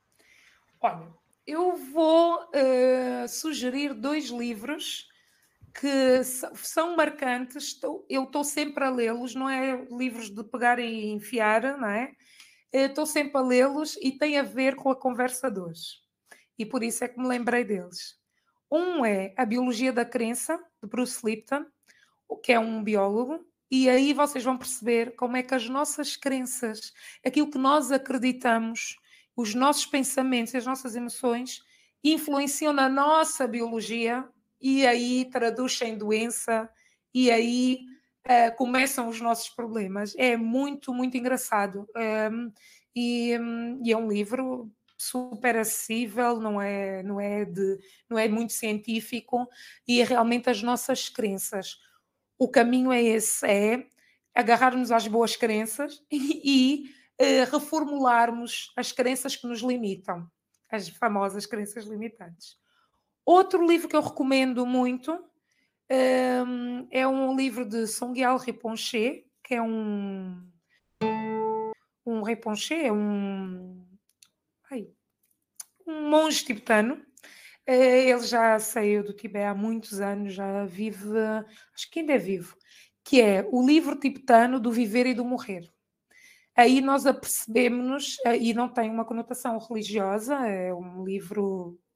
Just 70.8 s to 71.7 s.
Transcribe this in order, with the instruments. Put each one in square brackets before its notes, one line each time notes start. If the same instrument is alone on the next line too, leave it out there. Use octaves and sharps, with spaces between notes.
[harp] A3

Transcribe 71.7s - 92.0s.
um Rinpoche, é um um monge tibetano. Eh, ele já saiu do Tibete há muitos anos, já vive, acho que ainda é vivo, que é o livro tibetano do viver e do morrer. Aí nós apercebemos-nos, eh, e não tem uma conotação religiosa, é um livro